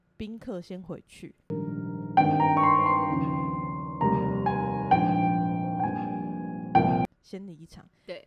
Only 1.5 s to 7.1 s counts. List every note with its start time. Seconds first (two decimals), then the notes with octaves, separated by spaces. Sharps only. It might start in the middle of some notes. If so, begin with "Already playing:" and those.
Already playing: A#1 G#2 D#3 G3 A#4
2.17 G#1 G2 D#3 G5
2.40 A#5
2.57 C#6
2.63 C6
2.86 C6
3.09 D#2 C#3 F3
4.00 F1 D#2 D#3 G3 A#5
4.46 G#5
4.91 A#1 G#2 F3 G5
5.80 G5
5.83 A#1 A#2 G3 G#5
6.75 C2 A#2 F3 G5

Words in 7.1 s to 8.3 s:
先离场。对。